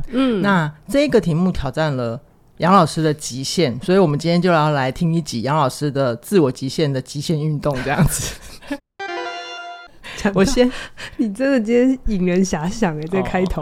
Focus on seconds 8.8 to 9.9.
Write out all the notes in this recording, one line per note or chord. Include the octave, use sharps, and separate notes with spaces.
G4
F4
B4
F5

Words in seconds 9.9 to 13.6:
我先，你真的今天引人遐想哎，这个开头。